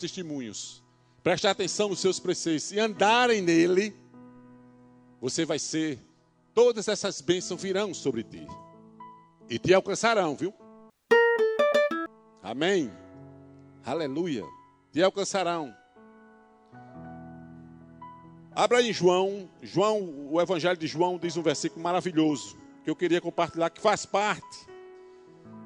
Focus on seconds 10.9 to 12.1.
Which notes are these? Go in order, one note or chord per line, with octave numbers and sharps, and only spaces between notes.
A#4
A4
D5
D5
E4